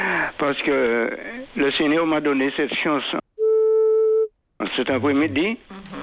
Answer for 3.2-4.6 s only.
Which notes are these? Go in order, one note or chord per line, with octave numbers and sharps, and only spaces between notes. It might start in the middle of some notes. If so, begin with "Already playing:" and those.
A4